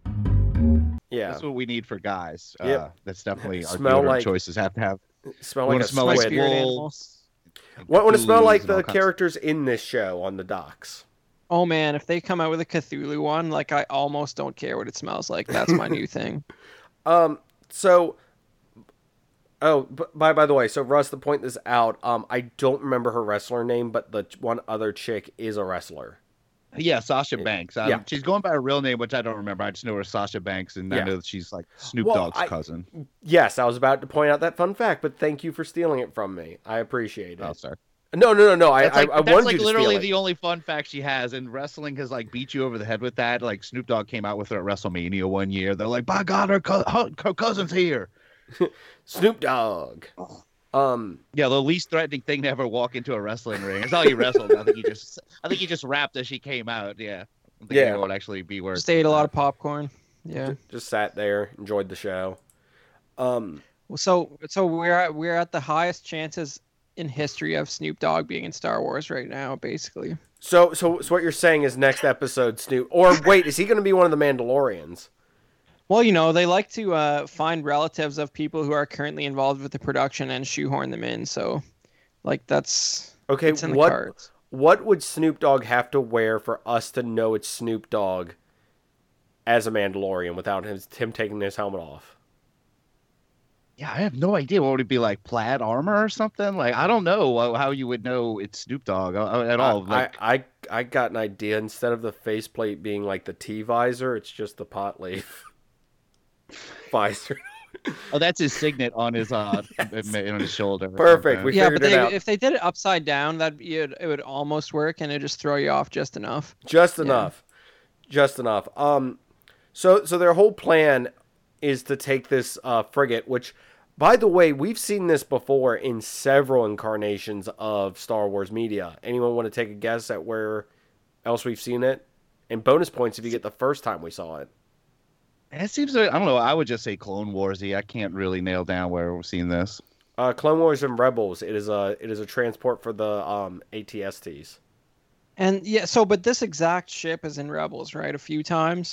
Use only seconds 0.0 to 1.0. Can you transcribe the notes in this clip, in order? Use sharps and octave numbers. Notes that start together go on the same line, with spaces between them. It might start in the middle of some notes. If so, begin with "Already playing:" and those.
G#2
G1
D#2
B3